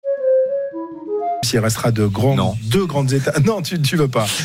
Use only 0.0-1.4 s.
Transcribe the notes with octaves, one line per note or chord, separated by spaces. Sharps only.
C#5
C5
C#5
E4
D#4
G#4
F5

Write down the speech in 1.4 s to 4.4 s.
s'il restera de grandes, deux grandes étapes. Non, tu, veux pas.